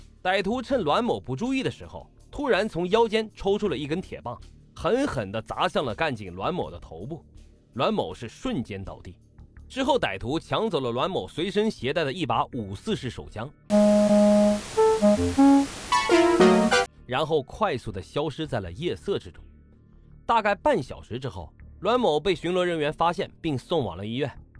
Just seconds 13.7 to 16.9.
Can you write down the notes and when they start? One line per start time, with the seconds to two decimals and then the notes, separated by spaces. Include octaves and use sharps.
13.71 G#3
14.09 G#3
14.77 A4
15.01 G#3
15.17 F2
15.38 C#4
15.92 A5 B5 C#6
16.09 E4 F4 A#4
16.40 F#3 A3 A#3 F#4 D#5
16.71 G4 B4 F5 G5 F#6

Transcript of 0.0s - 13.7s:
歹徒趁栾某不注意的时候。突然从腰间抽出了一根铁棒，狠狠地砸向了干警栾某的头部，栾某是瞬间倒地。之后，歹徒抢走了栾某随身携带的一把五四式手枪，